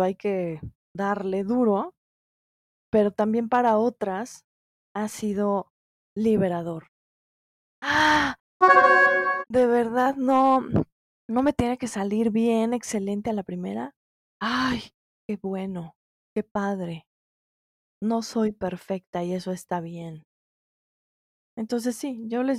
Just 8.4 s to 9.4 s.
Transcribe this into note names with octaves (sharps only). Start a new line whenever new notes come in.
F#4
C#5
C5
C#5